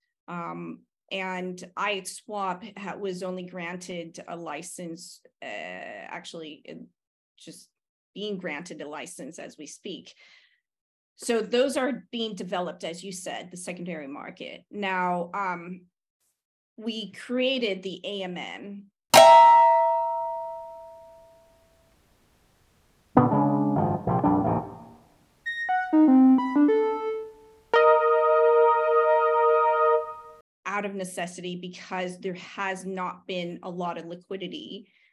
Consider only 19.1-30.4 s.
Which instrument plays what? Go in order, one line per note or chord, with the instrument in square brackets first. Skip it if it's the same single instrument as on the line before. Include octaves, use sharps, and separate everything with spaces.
[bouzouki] E5 G5 A#5
[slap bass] A#2 D3 B3 D4
C#3 G#3 D4
F#1 G#2 D#3 F3
A#1 C3 F3
A#1 F2 G3 D4
A1 D#2 G#2 C3
[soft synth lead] A#6
F#5
D#4
C4
B5
D4
A4
[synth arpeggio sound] A#4 D#5